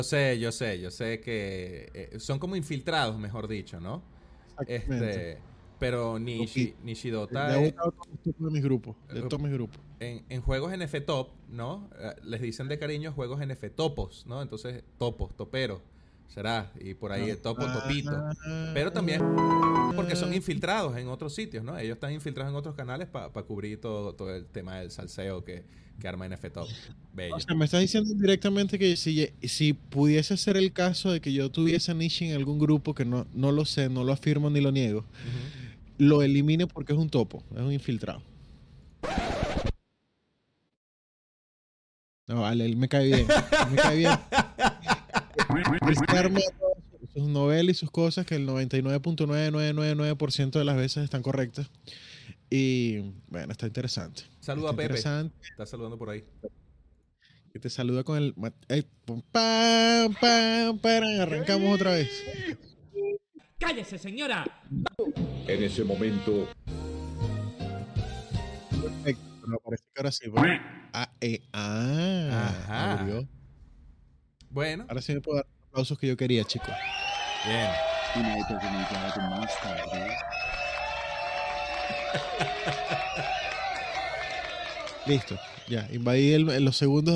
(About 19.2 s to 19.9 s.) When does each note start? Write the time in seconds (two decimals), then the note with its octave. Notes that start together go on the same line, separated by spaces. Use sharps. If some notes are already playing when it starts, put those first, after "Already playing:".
Already playing: C#3 E3 G#3
19.38 B5
19.50 B5
19.63 C#6
19.75 B2 B5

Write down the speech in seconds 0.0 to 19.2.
sé, yo sé, yo sé que eh, son como infiltrados, mejor dicho, ¿no? Este, pero Nishi, Nishidota. De, de mis grupos. De todos mis grupos. En, en, juegos NF Top, ¿no? Eh, les dicen de cariño juegos NF Topos, ¿no? Entonces, topos, toperos. Será, y por ahí el topo, topito. Pero también